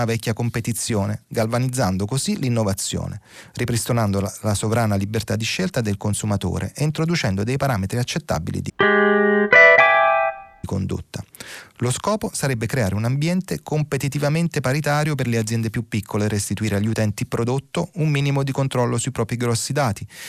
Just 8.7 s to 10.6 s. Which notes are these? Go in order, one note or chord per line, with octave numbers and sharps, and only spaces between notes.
G#3 G4
B4 D5 E5
E5 G5 G#5 D6